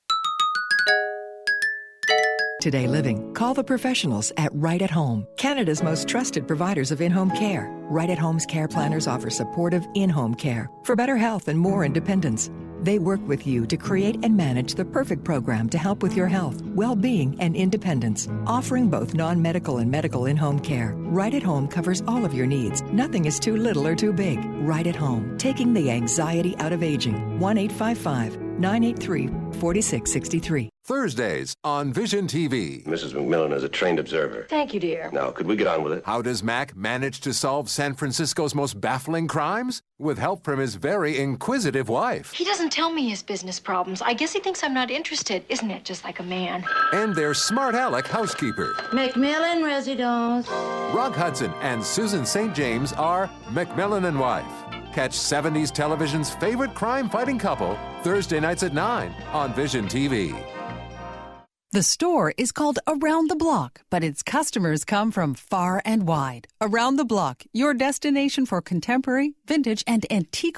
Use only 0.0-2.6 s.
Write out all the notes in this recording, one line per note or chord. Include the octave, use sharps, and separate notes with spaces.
E6
D#6
D#6
F#6
G#6
F#6
G#4 D#5 F#5 G#6
G#6
A6
A6
A4 D#5 F#5 B6
B6
A6
G#6